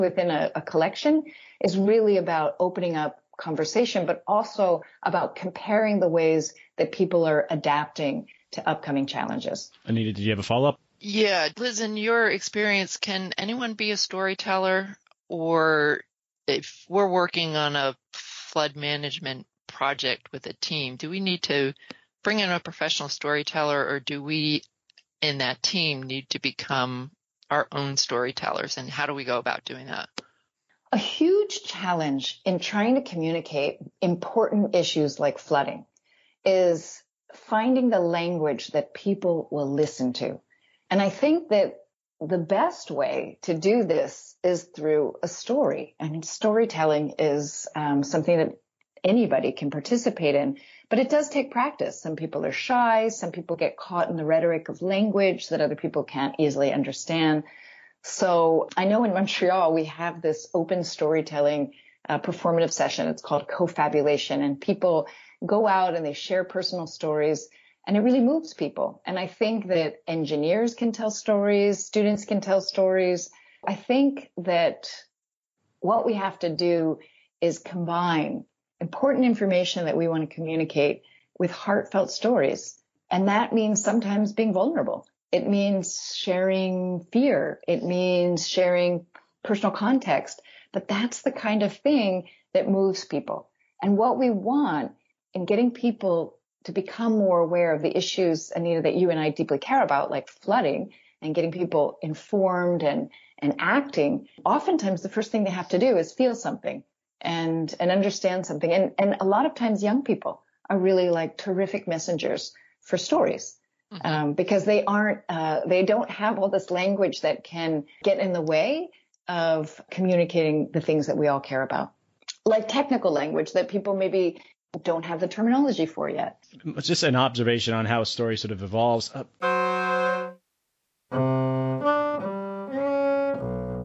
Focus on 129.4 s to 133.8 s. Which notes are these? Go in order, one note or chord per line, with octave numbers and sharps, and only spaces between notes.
F#3 C5
C3
D4
G3
C#4
B1